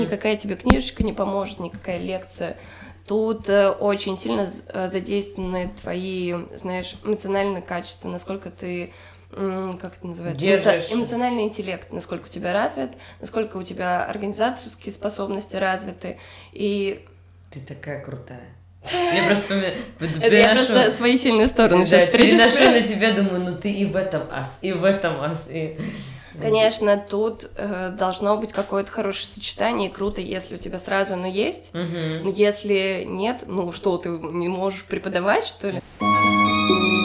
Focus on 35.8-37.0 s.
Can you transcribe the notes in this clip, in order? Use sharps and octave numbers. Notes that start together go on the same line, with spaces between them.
G#2 C#6
G#2
G#2 D#6
F#3